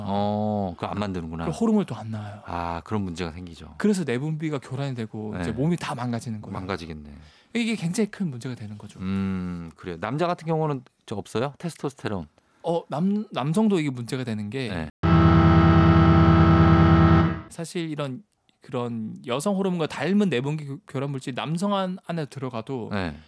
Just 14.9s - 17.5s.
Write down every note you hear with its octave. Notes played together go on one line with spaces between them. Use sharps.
E2 G2 A#2 D#3 E3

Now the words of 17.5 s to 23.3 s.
사실 이런 그런 여성 호르몬과 닮은 내분비 교- 교란 물질 남성 안- 안에 들어가도 네.